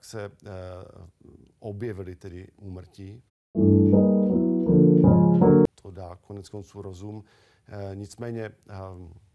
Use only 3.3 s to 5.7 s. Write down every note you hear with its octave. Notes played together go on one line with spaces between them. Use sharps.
G2 E3 A3
G3 A#3 D#4 G#4 B4
F#3 B3 E4
D3 F3 A#3
C#3 F3 G#3 C#4
D3 F#3 A#3